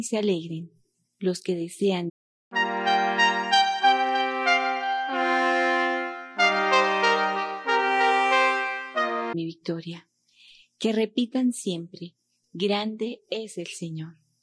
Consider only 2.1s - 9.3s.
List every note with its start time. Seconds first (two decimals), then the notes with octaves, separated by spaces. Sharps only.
2.54 G3 A#3 F4 A#5
2.86 G5
3.18 A#5
3.51 G5
3.83 C4 G4 G5
4.15 G5
4.46 F5
4.79 G5
5.10 C4 F4
6.38 G3 D#4 G4 F5
6.71 C5
7.03 A#4
7.35 G4
7.66 C4 G4 A#4
7.99 A#4
8.31 C5
8.95 A#3 F4 D#5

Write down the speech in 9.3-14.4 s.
mi victoria, que repitan siempre, Grande es el Señor,